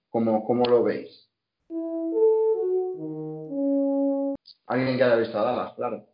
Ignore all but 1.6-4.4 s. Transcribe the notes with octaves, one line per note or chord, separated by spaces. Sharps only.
E4
A4
F#4
D#3
C#4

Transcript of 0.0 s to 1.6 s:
¿Cómo, ¿Cómo lo veis?